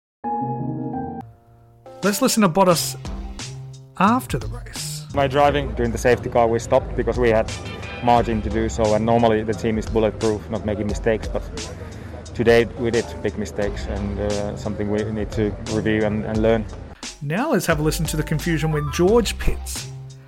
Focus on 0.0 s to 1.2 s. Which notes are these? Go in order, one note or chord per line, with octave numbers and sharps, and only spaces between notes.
A#3 G#5
C3
D#3
A#3
F2 G5